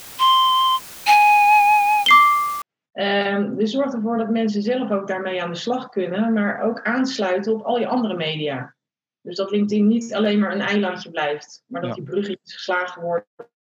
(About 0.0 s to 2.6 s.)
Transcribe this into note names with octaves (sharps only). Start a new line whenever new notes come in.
C6
G#5
D6 C7 G7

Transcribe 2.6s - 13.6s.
Um, dus zorg ervoor dat mensen zelf ook daarmee aan de slag kunnen, maar ook aansluiten op al je andere media. Dus dat LinkedIn niet alleen maar een eilandje blijft, maar dat die bruggetjes geslagen worden